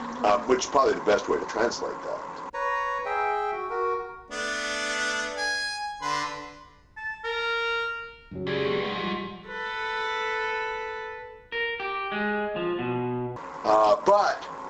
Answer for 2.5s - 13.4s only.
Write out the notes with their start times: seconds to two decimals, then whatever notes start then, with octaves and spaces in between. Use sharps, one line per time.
2.54 B4 C#5 A#5
3.05 G#4 E5 G5
3.52 F#4
3.70 F#4 A#4
4.31 A3 B3 D4
5.37 G#5
6.02 D3 B4 C6
6.97 A5
7.24 A#4
8.31 F#2 C#3 F#3
8.47 C#2 G4 G#4 D5
8.64 F#3 B3 C#6
8.84 G#2 G#3
8.96 F3 G3 G#3
9.47 A4 B4
11.52 A#4
11.80 G4
12.12 G#3
12.56 F3
12.79 B2